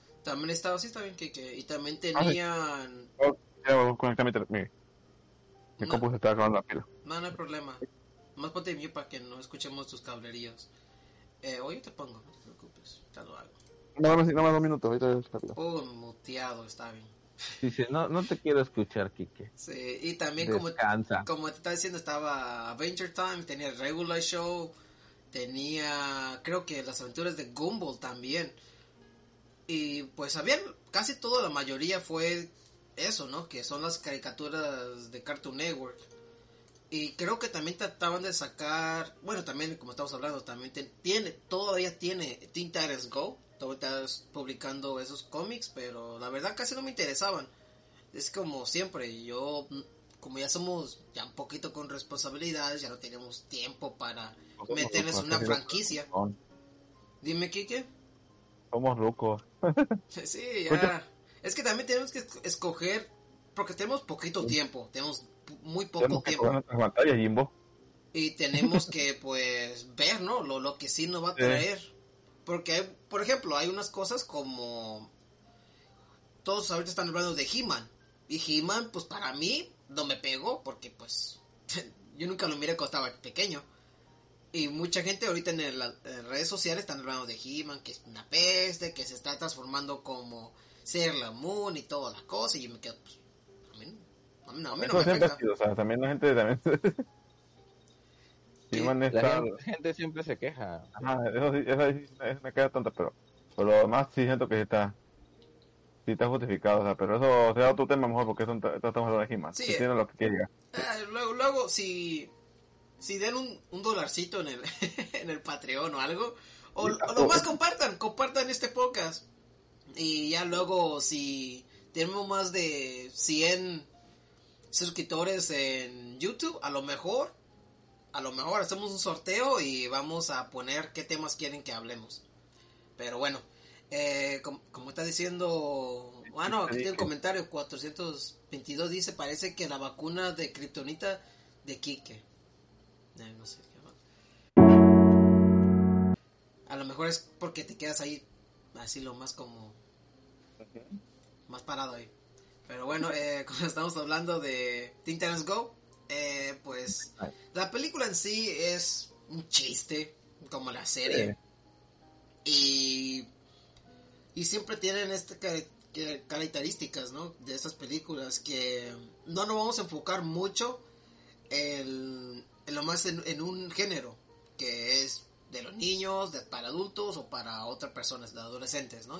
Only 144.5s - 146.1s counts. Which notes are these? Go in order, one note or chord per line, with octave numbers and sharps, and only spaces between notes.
F#2 F#3 A3 E4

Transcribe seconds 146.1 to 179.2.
A lo mejor es porque te quedas ahí así lo más como más parado ahí. Pero bueno, eh, como estamos hablando de Teen Titans Go, eh, pues la película en sí es un chiste, como la serie. Y, y siempre tienen estas características, ¿no? De estas películas que no nos vamos a enfocar mucho en, en lo más en, en un género, que es de los niños, de, para adultos o para otras personas, de adolescentes, ¿no?